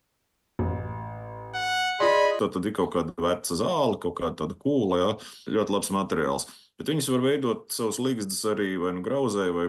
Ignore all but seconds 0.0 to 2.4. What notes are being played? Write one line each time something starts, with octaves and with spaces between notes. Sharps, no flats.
A1
F#5
F4 G#4 D5 D#5 G#5 B5 C6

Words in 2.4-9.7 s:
tad ir kaut kāda veca zāle, kaut kāda tāda kūla, jā, ļoti labs materiāls. Bet viņas var veidot savus līgstus arī vai nu grauzē, vai,